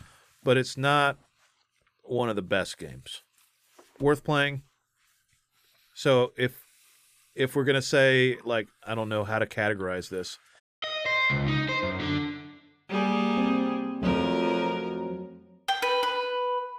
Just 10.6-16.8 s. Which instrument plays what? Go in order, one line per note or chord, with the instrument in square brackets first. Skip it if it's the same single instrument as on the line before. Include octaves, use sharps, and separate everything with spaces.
[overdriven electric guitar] D#5
C5
C#2
D#4
C5
F#2
D3
[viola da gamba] G3 A#3 G#4
[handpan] C4
[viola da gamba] F2 A#4 [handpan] F3 F#3 A3
[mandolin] G5
B4
B4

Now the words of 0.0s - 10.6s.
But it's not one of the best games. Worth playing. So if if we're gonna say like I don't know how to categorize this,